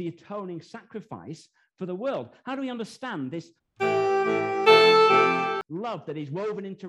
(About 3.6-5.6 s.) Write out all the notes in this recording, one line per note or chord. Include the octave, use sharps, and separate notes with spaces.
A2 E3 A3 G4
A2 E3 A3 G4
C3 F3 A3 A4
C3 F3 A3 G4